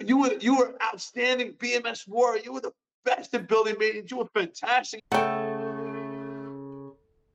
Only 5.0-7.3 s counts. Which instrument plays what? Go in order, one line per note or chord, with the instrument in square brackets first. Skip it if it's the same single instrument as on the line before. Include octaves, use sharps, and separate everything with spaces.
[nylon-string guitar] C#3 A4 [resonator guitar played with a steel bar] A3 [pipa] F#5 G5